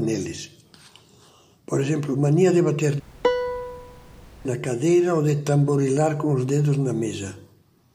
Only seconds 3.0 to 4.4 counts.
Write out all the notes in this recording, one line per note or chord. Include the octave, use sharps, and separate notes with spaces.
B4